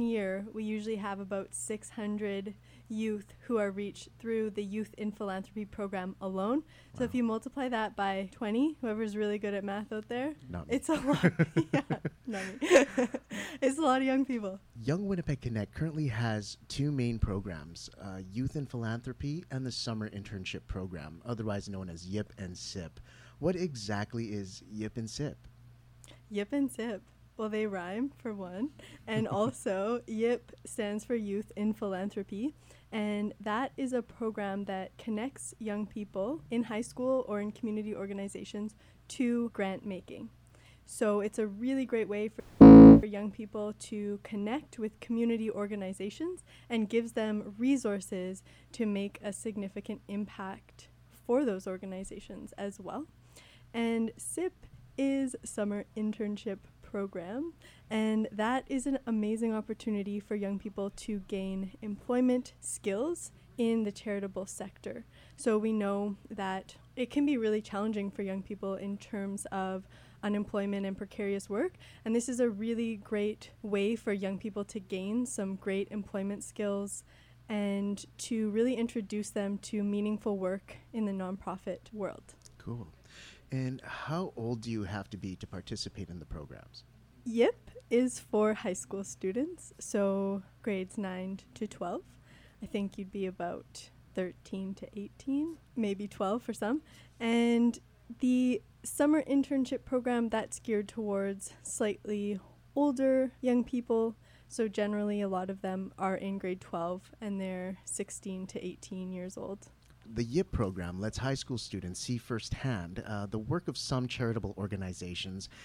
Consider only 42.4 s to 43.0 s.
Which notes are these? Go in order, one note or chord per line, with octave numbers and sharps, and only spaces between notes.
A1